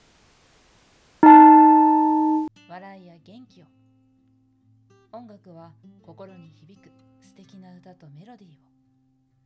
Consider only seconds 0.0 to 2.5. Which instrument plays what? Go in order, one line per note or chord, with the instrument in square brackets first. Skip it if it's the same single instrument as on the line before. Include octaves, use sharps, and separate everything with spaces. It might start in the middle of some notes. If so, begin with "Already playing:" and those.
[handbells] D#4 A5